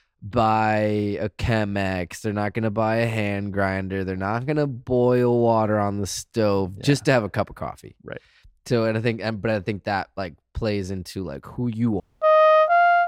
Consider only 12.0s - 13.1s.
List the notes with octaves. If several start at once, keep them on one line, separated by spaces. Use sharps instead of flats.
D#5
F5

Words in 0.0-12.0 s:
buy a chemex they're not gonna buy a hand grinder they're not gonna boil water on the stove Yeah. just to have a cup of coffee Right. so and i think and but i think that like plays into like who you